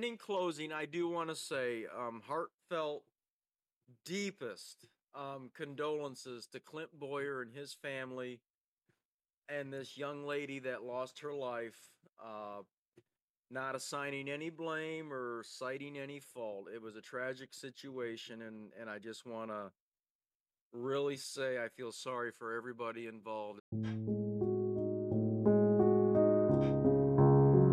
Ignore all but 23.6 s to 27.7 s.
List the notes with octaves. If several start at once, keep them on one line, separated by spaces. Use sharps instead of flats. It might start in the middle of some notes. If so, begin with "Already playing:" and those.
A2
G#3
F#4
D#4
A2
G#3
F#4
D#4
C#2
C#3
C#2
F#3